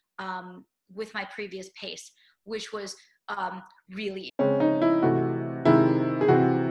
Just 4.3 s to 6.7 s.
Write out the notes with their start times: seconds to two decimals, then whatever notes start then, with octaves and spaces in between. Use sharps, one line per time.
4.39 C#3 G#3 C4 C#4
4.60 D#4
4.82 E4
5.02 C3 E3 A3 F#4
5.65 C3 D#3 G#3 C4 E4
6.21 G#4
6.28 C3 E3 C4 F#4